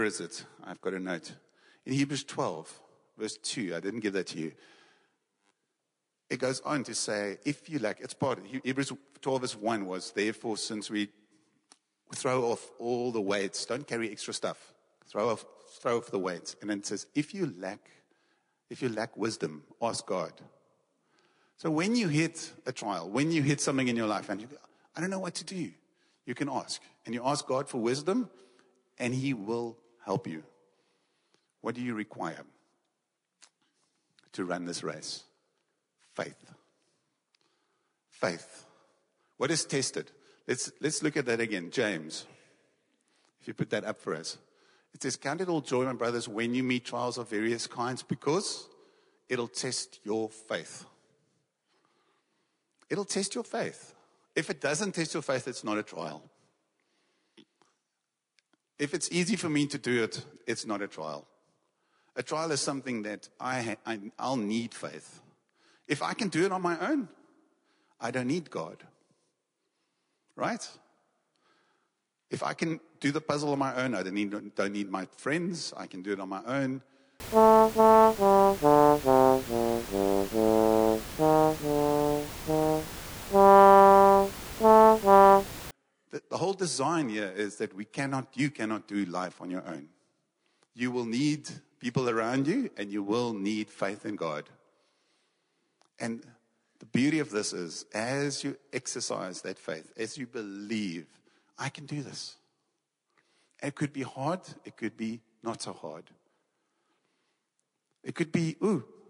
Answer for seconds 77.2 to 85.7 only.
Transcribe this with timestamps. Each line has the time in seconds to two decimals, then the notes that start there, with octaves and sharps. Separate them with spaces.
77.34 A3
77.77 A3
78.20 G3
78.63 D3
79.06 C3
79.48 A#2
79.91 G2
80.34 A2
81.20 D#3
81.63 D3
82.48 D#3
83.33 G3
84.62 A3
85.05 G3